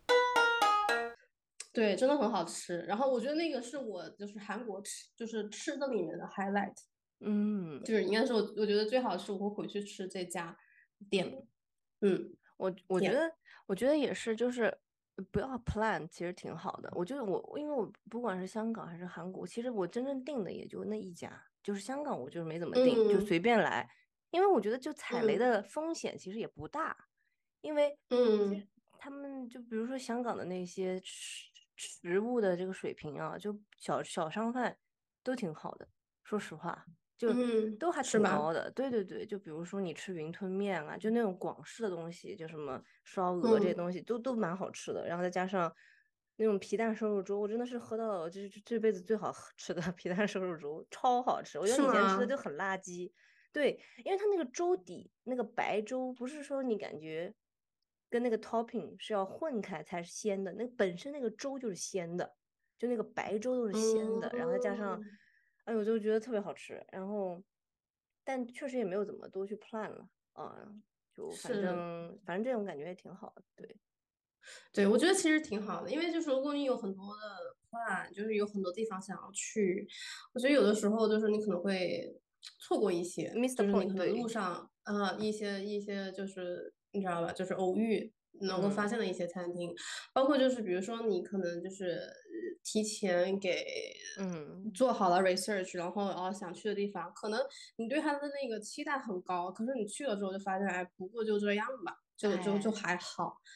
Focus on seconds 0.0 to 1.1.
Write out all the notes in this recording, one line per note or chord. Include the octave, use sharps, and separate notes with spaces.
B4
A#4
G#4
A#3